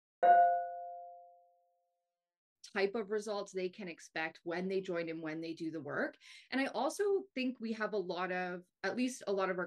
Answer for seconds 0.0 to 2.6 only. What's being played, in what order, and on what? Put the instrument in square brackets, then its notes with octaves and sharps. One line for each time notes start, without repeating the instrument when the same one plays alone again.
[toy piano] C5 F5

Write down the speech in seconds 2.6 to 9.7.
type of results they can expect when they join and when they do the work. And I also think we have a lot of, at least a lot of our